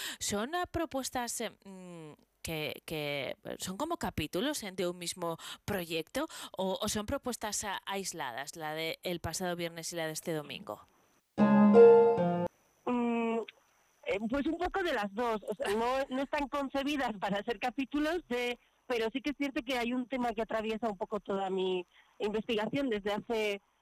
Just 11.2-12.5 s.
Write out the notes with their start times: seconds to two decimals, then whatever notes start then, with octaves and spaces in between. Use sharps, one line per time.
11.38 C#3 G#3 A5
11.74 A#4 F5 A5
12.17 F3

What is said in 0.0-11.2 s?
Son eh, propuestas eh, mm, que, que son como capítulos eh, de un mismo proyecto o, o son propuestas ah, aisladas, la de el pasado viernes y la de este domingo.